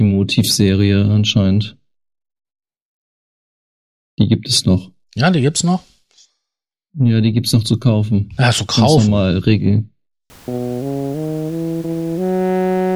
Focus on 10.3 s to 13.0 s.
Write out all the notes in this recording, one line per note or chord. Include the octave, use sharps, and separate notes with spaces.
B2
C#3
D#3
E3
E3
F#3